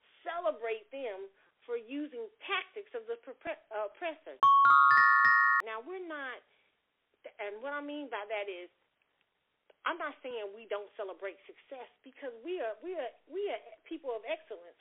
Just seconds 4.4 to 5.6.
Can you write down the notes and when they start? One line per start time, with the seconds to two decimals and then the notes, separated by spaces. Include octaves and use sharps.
4.43 C#6
4.65 F6
4.70 D#6
4.91 A6
4.97 A#6
5.25 A#6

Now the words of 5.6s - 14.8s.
Now we're not, and what I mean by that is I'm not saying we don't celebrate success because we are we are we are people of excellence.